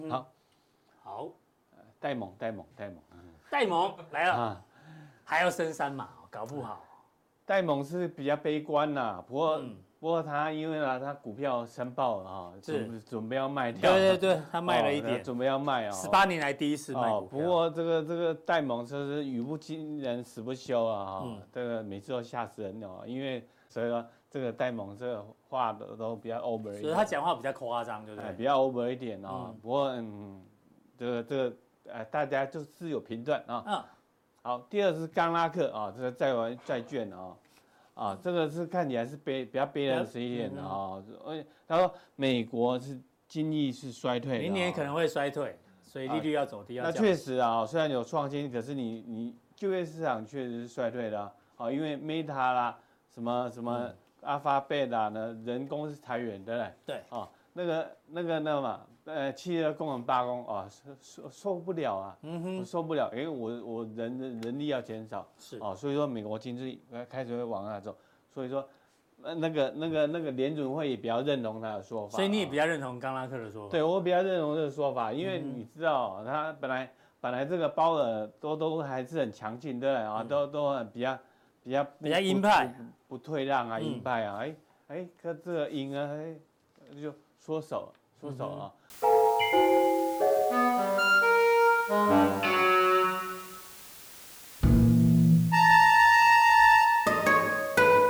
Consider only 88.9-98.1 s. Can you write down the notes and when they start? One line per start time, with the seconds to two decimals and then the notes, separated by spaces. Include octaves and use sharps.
89.02 A4 B4 F5 G#5 A#5
89.39 C7 D7 F#7
89.53 E4 F#4 C5 G#5
90.20 G#4 C#5 D#5 F#5
90.51 B3
90.78 G3
90.98 F6
91.22 A#4
91.89 G#3
92.09 G2
92.45 F#3
94.63 A#2 E3
95.53 A5 A#5
97.07 D#5
97.26 C#5
97.77 B4